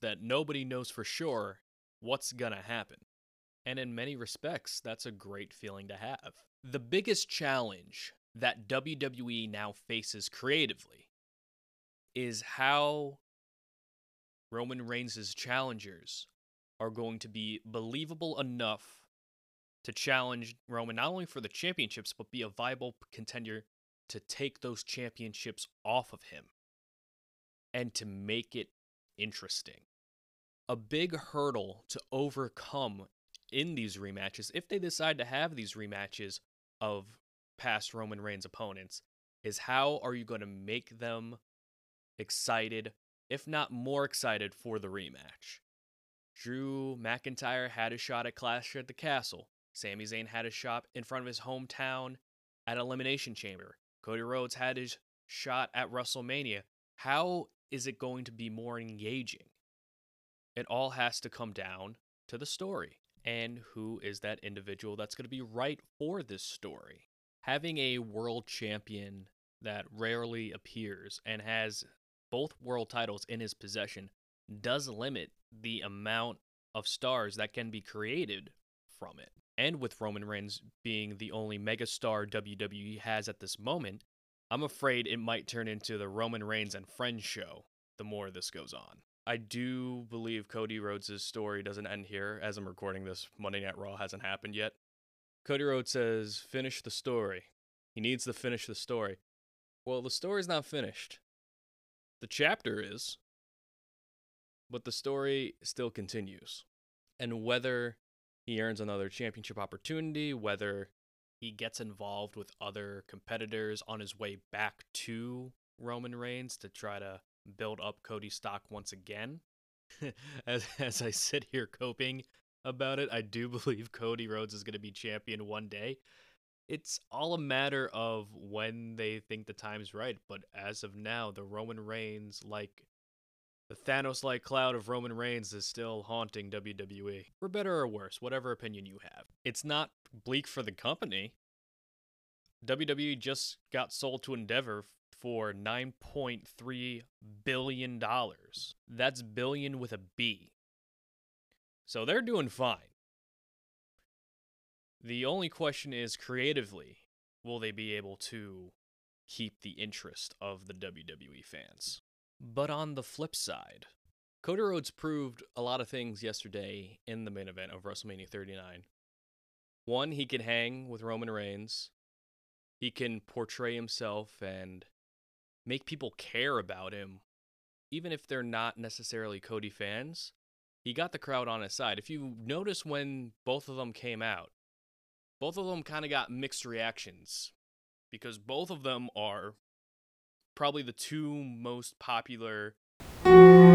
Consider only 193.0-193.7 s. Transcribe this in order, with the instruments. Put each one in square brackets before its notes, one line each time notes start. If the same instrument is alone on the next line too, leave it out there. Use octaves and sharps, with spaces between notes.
[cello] F3 [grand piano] F#4